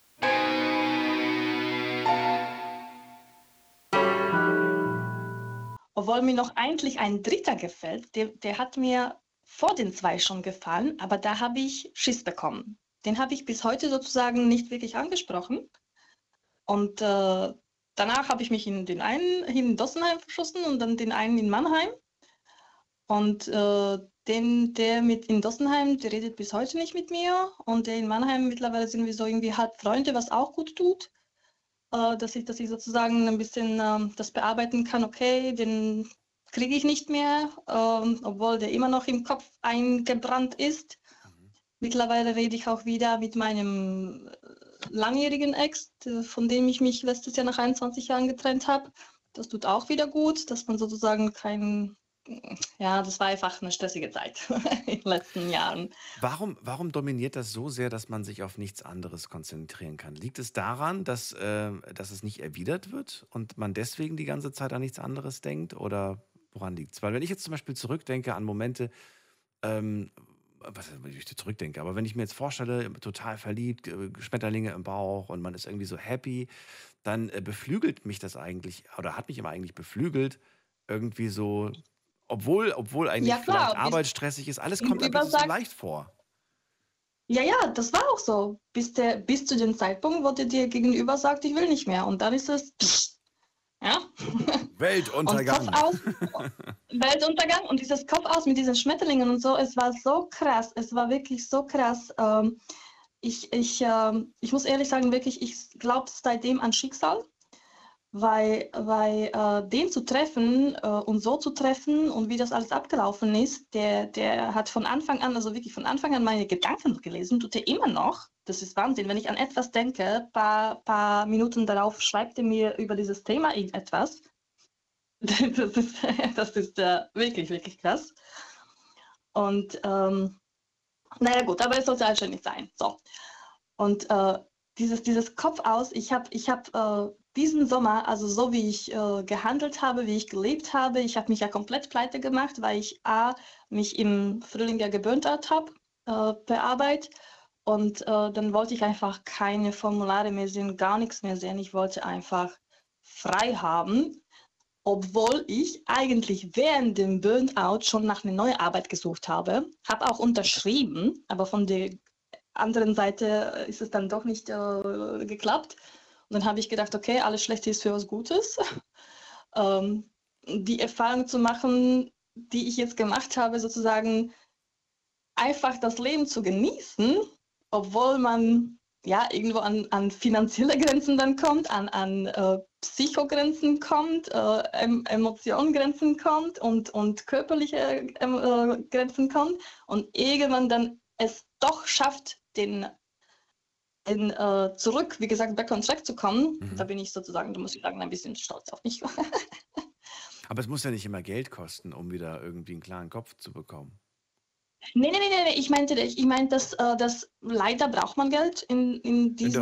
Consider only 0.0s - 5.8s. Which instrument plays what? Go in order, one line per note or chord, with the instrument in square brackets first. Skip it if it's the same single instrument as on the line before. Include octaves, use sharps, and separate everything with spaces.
[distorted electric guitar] B2 [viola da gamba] D#4 [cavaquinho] C5 G#5
[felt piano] F5 A5
[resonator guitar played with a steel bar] G3 A3 C#4 [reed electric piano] F#4 A4 C#5
[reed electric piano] F3 D#4 G4 [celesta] B5 F#6
[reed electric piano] A#2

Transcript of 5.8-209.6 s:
obwohl mir noch eigentlich ein dritter gefällt, der, der hat mir vor den zwei schon gefallen, aber da habe ich Schiss bekommen. Den habe ich bis heute sozusagen nicht wirklich angesprochen. Und äh, danach habe ich mich in den einen in Dossenheim verschossen und dann den einen in Mannheim. Und äh, den, der mit in Dossenheim, der redet bis heute nicht mit mir. Und der in Mannheim mittlerweile sind wir so irgendwie halb Freunde, was auch gut tut. Äh, dass, ich, dass ich sozusagen ein bisschen ähm, das bearbeiten kann, okay, den kriege ich nicht mehr, ähm, obwohl der immer noch im Kopf eingebrannt ist. Mittlerweile rede ich auch wieder mit meinem äh, langjährigen Ex, der- von dem ich mich letztes Jahr nach 21 Jahren getrennt habe. Das tut auch wieder gut, dass man sozusagen kein, ja, das war einfach eine stressige Zeit in den letzten Jahren. Warum, warum dominiert das so sehr, dass man sich auf nichts anderes konzentrieren kann? Liegt es daran, dass, äh, dass es nicht erwidert wird und man deswegen die ganze Zeit an nichts anderes denkt? Oder woran liegt es? Weil wenn ich jetzt zum Beispiel zurückdenke an Momente, ähm, was wenn ich zurückdenke, aber wenn ich mir jetzt vorstelle, total verliebt, äh, Schmetterlinge im Bauch und man ist irgendwie so happy, dann äh, beflügelt mich das eigentlich, oder hat mich immer eigentlich beflügelt, irgendwie so, obwohl, obwohl eigentlich Ja, klar, vielleicht Arbeit stressig ist, alles kommt einfach so leicht vor. Ja, ja, das war auch so. Bis, der, bis zu dem Zeitpunkt, wo der dir gegenüber sagt, ich will nicht mehr. Und dann ist es, ja, und Weltuntergang. Kopf aus, Weltuntergang und dieses Kopf aus mit diesen Schmetterlingen und so, es war so krass, es war wirklich so krass. Ähm, ich, ich, ähm, ich muss ehrlich sagen, wirklich, ich glaube seitdem an Schicksal, weil, weil äh, den zu treffen äh, und so zu treffen und wie das alles abgelaufen ist, der, der hat von Anfang an, also wirklich von Anfang an meine Gedanken gelesen, tut er immer noch. Das ist Wahnsinn. Wenn ich an etwas denke, paar, paar Minuten darauf schreibt er mir über dieses Thema irgendetwas. Das ist, das ist äh, wirklich, wirklich krass. Und ähm, naja gut, aber es sollte also nicht sein. So. Und äh, dieses, dieses Kopf aus, ich habe ich hab, äh, diesen Sommer, also so wie ich äh, gehandelt habe, wie ich gelebt habe, ich habe mich ja komplett pleite gemacht, weil ich A, mich im Frühling ja gewöhnt habe äh, per Arbeit. Und äh, dann wollte ich einfach keine Formulare mehr sehen, gar nichts mehr sehen. Ich wollte einfach frei haben, obwohl ich eigentlich während dem Burnout schon nach einer neuen Arbeit gesucht habe, habe auch unterschrieben, aber von der anderen Seite ist es dann doch nicht äh, geklappt. Und dann habe ich gedacht, okay, alles Schlechte ist für was Gutes. ähm, die Erfahrung zu machen, die ich jetzt gemacht habe, sozusagen einfach das Leben zu genießen, obwohl man ja irgendwo an, an finanzielle Grenzen dann kommt, an, an äh, Psychogrenzen kommt, äh, Emotionengrenzen kommt und, und körperliche äh, Grenzen kommt und irgendwann dann es doch schafft, den, den äh, zurück, wie gesagt, back on track zu kommen. Mhm. Da bin ich sozusagen, da muss ich sagen, ein bisschen stolz auf mich. Aber es muss ja nicht immer Geld kosten, um wieder irgendwie einen klaren Kopf zu bekommen. Nee, nee, nee, nee, ich meinte, ich, ich meinte, dass, äh, dass leider braucht man Geld in, in diesem...